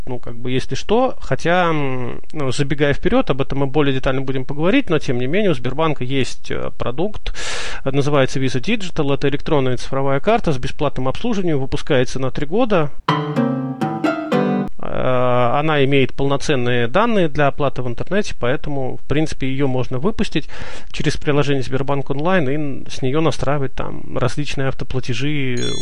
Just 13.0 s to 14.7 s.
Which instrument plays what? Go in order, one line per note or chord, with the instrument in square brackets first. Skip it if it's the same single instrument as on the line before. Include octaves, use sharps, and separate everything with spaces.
[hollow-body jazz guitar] D3 D#3 B5 C6
C#3 A#3 C4
A2 D#3
D#4 E5 F5
D3 D#3 G3 B3 B4 C5